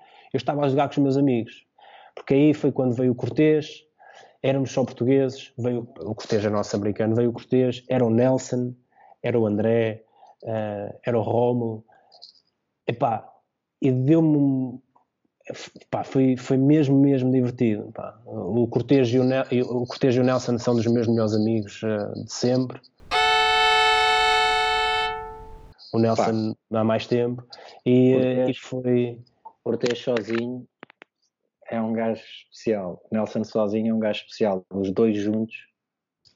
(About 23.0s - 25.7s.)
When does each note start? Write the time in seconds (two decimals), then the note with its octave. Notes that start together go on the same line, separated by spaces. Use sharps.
23.11 A4 F#5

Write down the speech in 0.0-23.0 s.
eu estava a jogar com os meus amigos. Porque aí foi quando veio o Cortês, éramos só portugueses, veio o Cortês é nosso americano, veio o Cortês, era o Nelson, era o André, uh, era o Romulo, epá, e deu-me Pá, foi, foi mesmo, mesmo divertido. Pá. O, Cortês e o, o Cortês e o Nelson são dos meus melhores amigos uh, de sempre